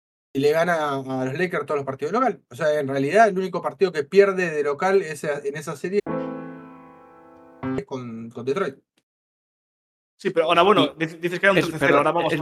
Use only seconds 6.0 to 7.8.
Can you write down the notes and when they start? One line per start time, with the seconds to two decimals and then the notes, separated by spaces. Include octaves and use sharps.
6.06 E3 A3 C4
7.63 C3